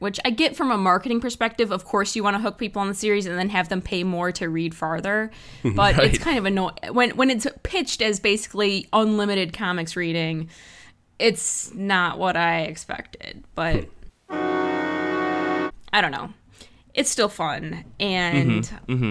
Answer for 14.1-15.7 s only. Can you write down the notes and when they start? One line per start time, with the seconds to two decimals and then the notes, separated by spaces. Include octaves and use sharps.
14.30 F#2 C#3 F3 D#4 F#4